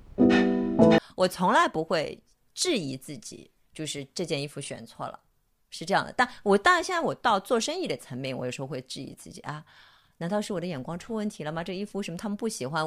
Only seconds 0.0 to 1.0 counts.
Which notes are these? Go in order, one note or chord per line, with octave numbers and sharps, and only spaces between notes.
G3 B3 E4 B4
E3 A3 E4 B4